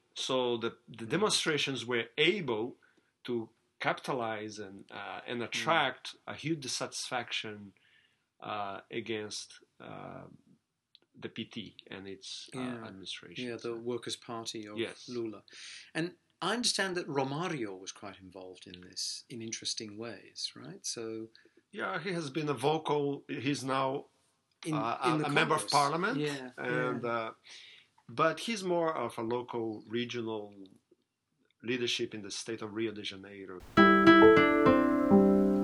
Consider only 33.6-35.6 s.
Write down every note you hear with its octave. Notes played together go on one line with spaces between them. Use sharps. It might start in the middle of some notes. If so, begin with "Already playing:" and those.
G3 E4
E4
A4
D4
C4 C5
G3